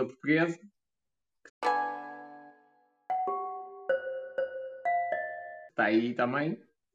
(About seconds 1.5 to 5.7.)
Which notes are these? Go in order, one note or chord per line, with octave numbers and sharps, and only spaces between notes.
D3 B3 G#5
F#5
G4
C5
C5
F5
D#5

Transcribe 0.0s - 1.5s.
portuguesa que